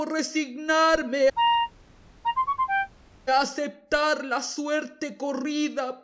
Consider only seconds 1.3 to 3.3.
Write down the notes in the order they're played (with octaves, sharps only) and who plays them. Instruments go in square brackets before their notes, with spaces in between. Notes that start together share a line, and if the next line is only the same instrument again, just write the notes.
[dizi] A#5
A#5
C6
C#6
C6
G5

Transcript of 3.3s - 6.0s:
a aceptar la suerte corrida